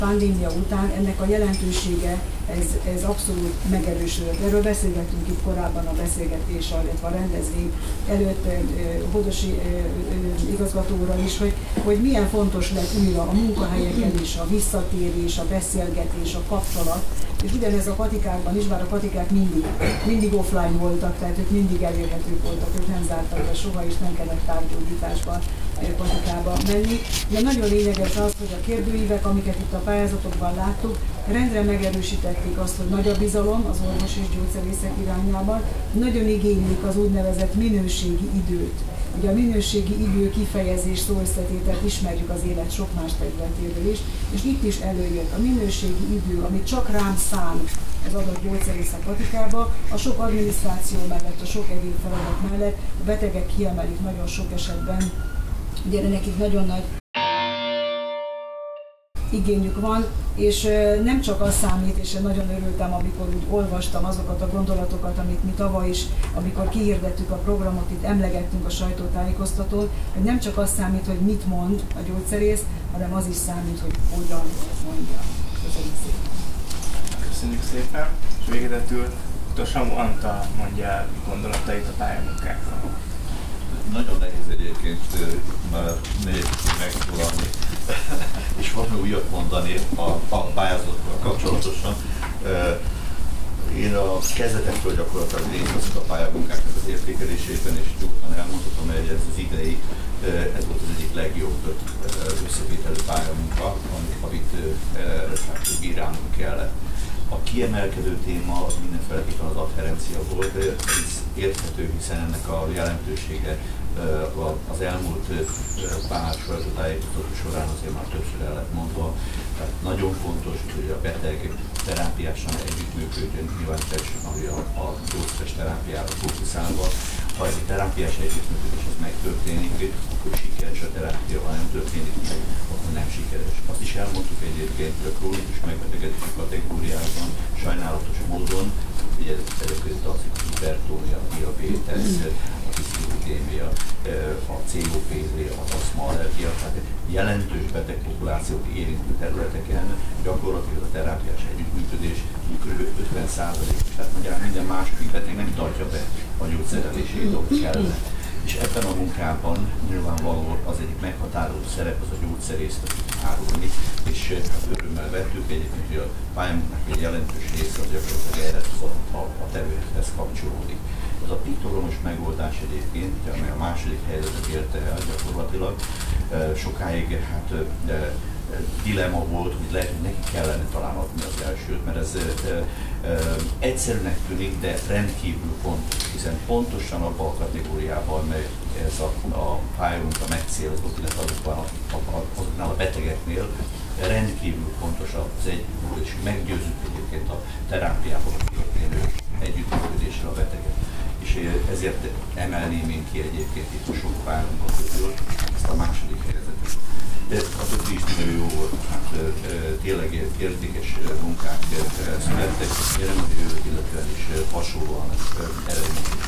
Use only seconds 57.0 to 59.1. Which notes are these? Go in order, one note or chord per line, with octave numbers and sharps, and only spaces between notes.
D5 A#5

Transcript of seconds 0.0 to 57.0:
pandémia után ennek a jelentősége ez, ez abszolút megerősödött. Erről beszélgettünk itt korábban a beszélgetés, illetve a rendezvény előtt Bodosi igazgatóra is, hogy, hogy milyen fontos lett újra a munkahelyeken is, a visszatérés, a beszélgetés, a kapcsolat, és ugyanez a patikákban is, bár a patikák mindig, mindig offline voltak, tehát ők mindig elérhetők voltak, ők nem zártak be soha, és nem kellett tárgyódításban patikába menni. De nagyon lényeges az, hogy a kérdőívek, amiket itt a pályázatokban láttuk, rendre megerősítették azt, hogy nagy a bizalom az orvos és gyógyszerészek irányában, nagyon igénylik az úgynevezett minőségi időt. Ugye a minőségi idő kifejezés szó összetételt ismerjük az élet sok más területéből is, és itt is előjött a minőségi idő, amit csak rám szán az adott gyógyszerészek patikába, a sok adminisztráció mellett, a sok egyéb feladat mellett a betegek kiemelik nagyon sok esetben Ugye nekik nagyon nagy